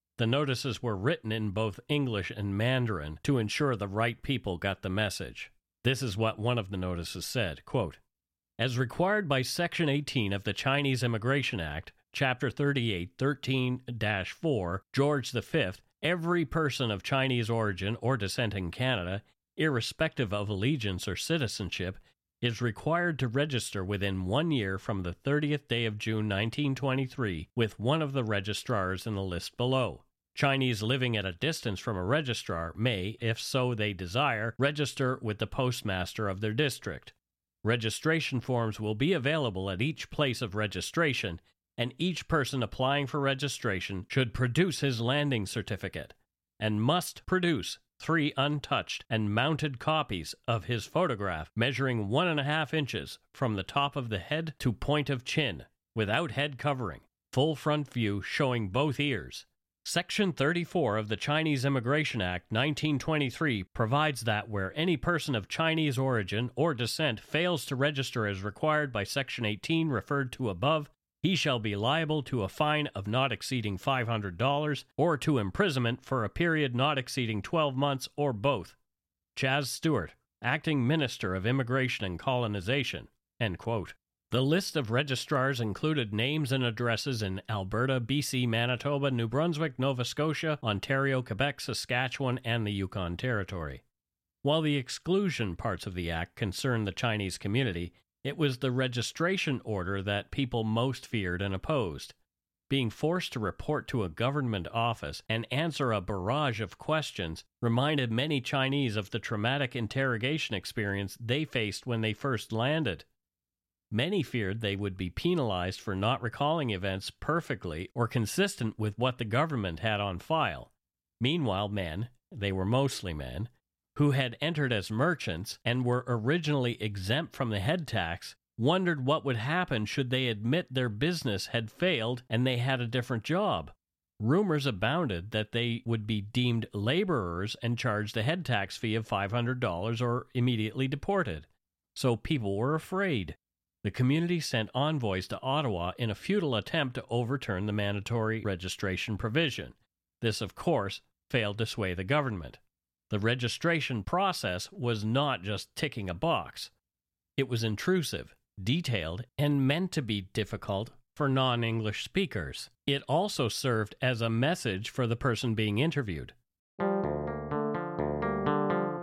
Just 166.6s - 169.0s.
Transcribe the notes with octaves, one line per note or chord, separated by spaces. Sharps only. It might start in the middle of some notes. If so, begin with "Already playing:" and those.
F3 G3
D2
A#3
D3 A3
F3
D2
G3 A#3
D3
F3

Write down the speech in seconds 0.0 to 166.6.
The notices were written in both English and Mandarin to ensure the right people got the message. This is what one of the notices said quote, As required by Section 18 of the Chinese Immigration Act, Chapter 38, 13 4, George V, every person of Chinese origin or descent in Canada, irrespective of allegiance or citizenship, is required to register within one year from the 30th day of June 1923 with one of the registrars in the list below. Chinese living at a distance from a registrar may, if so they desire, register with the postmaster of their district. Registration forms will be available at each place of registration and each person applying for registration should produce his landing certificate and must produce three untouched and mounted copies of his photograph measuring one and a half inches from the top of the head to point of chin without head covering, full front view showing both ears. Section 34 of the Chinese Immigration Act 1923 provides that where any person of Chinese origin or descent fails to register as required by Section 18 referred to above, he shall be liable to a fine of not exceeding $500 or to imprisonment for a period not exceeding 12 months or both. Chas Stewart, Acting Minister of Immigration and Colonization. The list of registrars included names and addresses in Alberta, BC, Manitoba, New Brunswick, Nova Scotia, Ontario, Quebec, Saskatchewan, and the Yukon Territory. While the exclusion parts of the Act concerned the Chinese community, it was the registration order that people most feared and opposed. Being forced to report to a government office and answer a barrage of questions reminded many Chinese of the traumatic interrogation experience they faced when they first landed. Many feared they would be penalized for not recalling events perfectly or consistent with what the government had on file. Meanwhile, men, they were mostly men, who had entered as merchants and were originally exempt from the head tax, wondered what would happen should they admit their business had failed and they had a different job. Rumors abounded that they would be deemed laborers and charged a head tax fee of $500 or immediately deported. So people were afraid. The community sent envoys to Ottawa in a futile attempt to overturn the mandatory registration provision. This, of course, failed to sway the government. The registration process was not just ticking a box, it was intrusive, detailed, and meant to be difficult for non English speakers. It also served as a message for the person being interviewed